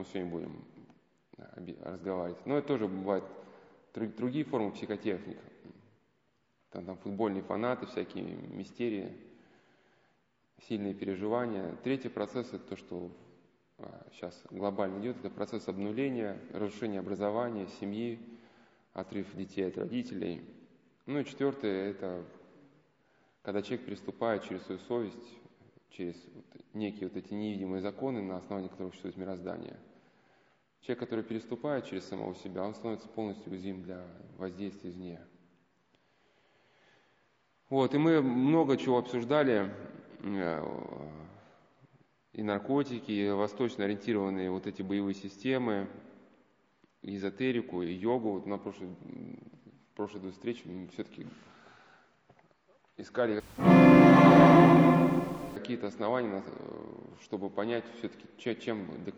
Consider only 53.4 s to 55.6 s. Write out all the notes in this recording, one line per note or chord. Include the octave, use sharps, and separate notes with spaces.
C#3 E3 F#3 C4 D4 F4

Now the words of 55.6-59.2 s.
какие-то основания, чтобы понять все-таки, чем